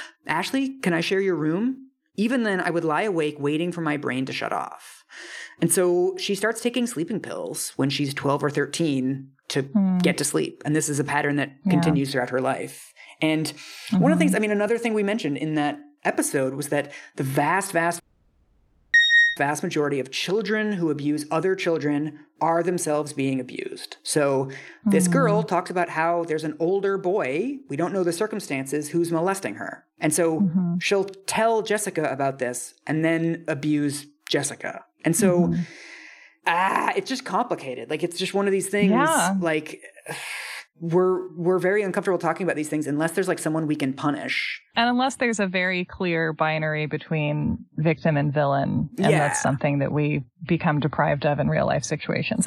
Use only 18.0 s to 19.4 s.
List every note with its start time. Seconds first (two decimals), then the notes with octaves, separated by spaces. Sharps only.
18.94 A#6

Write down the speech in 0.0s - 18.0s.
Ashley, can I share your room? Even then, I would lie awake waiting for my brain to shut off. And so she starts taking sleeping pills when she's 12 or 13 to hmm. get to sleep. And this is a pattern that continues throughout her life. And one of the mm-hmm. things, I mean, another thing we mentioned in that episode was that the vast, vast,